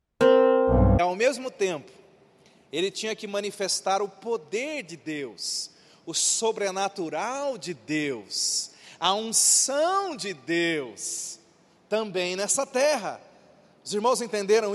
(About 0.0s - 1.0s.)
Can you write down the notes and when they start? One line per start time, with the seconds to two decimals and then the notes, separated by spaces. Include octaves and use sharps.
0.21 C4 A#4
0.68 B1 G2